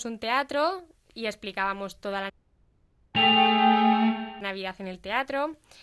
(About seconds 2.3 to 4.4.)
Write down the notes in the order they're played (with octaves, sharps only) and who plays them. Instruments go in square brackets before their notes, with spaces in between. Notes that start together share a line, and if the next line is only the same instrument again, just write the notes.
[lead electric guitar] A3 [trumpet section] G#4 G5 [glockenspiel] F7